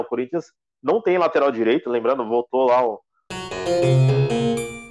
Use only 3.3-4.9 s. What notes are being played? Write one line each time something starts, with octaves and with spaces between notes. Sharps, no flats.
F#3
F#2
F3
C3
C#2
A#2
D6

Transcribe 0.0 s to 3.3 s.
O Corinthians não tem lateral direito, lembrando, voltou lá o,